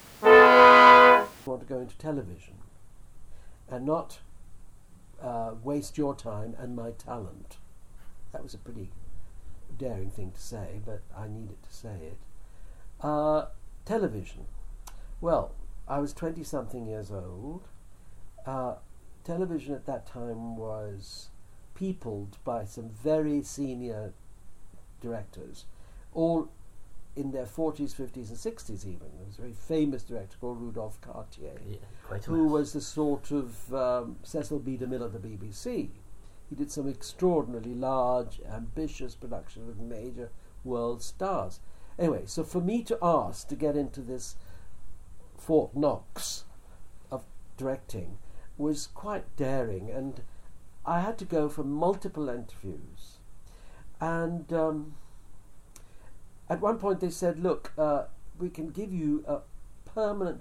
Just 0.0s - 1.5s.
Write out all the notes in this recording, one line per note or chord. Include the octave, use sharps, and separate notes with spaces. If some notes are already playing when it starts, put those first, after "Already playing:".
G#3 B3 F4 A4
B4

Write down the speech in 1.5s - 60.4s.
want to go into television, and not uh, waste your time and my talent. That was a pretty daring thing to say, but I needed to say it. Uh, television. Well, I was 20 something years old. Uh, television at that time was peopled by some very senior directors, all in their 40s, 50s, and 60s, even. There was a very famous director called Rudolph Cartier Yeah, who was the sort of um, Cecil B. DeMille of the BBC. He did some extraordinarily large, ambitious productions with major world stars. Anyway, so for me to ask to get into this Fort Knox of directing was quite daring, and I had to go for multiple interviews. And um, at one point they said, Look, uh, we can give you a permanent